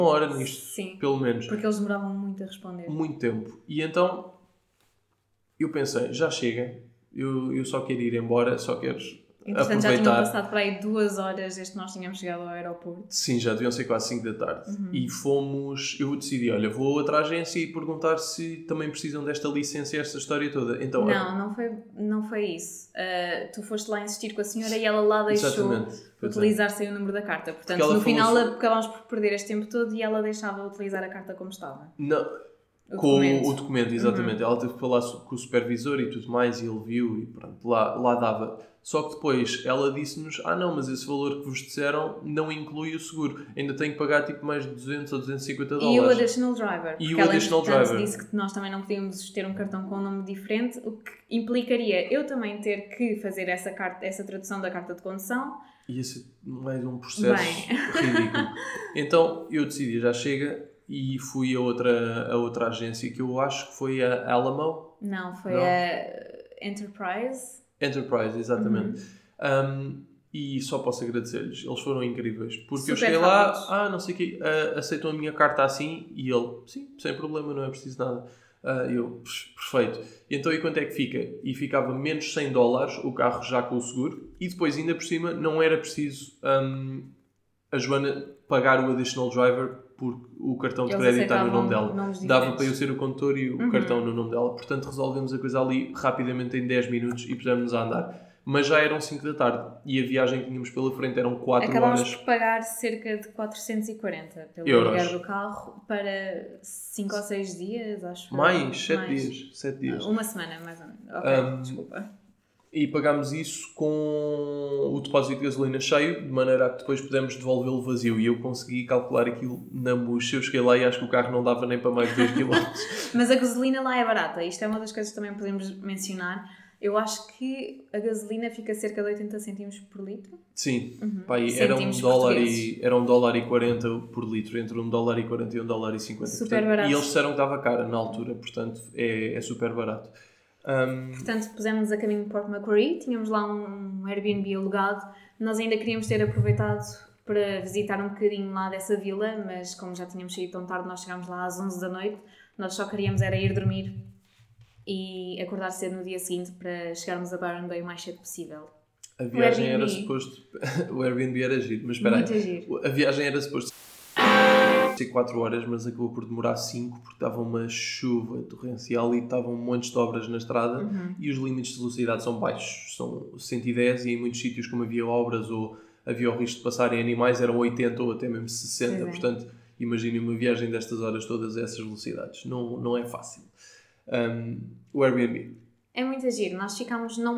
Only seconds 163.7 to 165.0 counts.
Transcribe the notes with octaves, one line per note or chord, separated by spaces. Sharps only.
G#3 B3 F#4 A4 B4 C5 G5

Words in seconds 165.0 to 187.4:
ser 4 horas, mas acabou por demorar 5 porque estava uma chuva torrencial e estavam montes de obras na estrada Uhum. e os limites de velocidade são baixos, são 110 e em muitos sítios como havia obras ou havia o risco de passarem animais eram 80 ou até mesmo 60, Pois é. portanto imaginem uma viagem destas horas todas a essas velocidades, não, não é fácil. Um, o Airbnb, É muito giro. Nós ficámos não